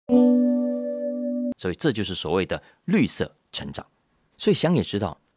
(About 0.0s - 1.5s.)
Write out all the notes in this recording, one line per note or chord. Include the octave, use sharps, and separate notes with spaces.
B3 D4 D5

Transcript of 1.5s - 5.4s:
所以这就是所谓的绿色成长。所以想也知道，